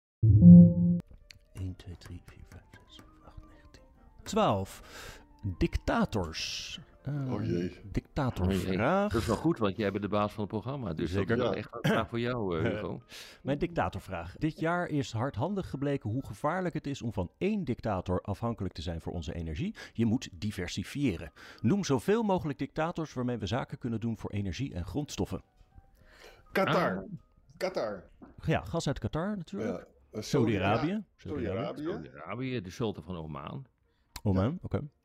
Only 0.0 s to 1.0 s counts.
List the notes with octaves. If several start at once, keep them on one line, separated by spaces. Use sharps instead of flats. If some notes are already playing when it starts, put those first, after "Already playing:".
A2
F#2
G#2
F3